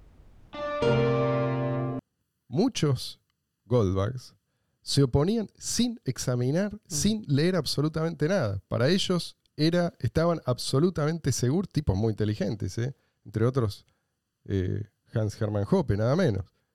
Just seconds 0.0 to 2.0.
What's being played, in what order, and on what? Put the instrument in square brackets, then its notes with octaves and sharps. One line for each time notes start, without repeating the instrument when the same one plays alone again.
[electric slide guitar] D4
[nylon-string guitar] C3 A3 A#4 [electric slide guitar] F4 D5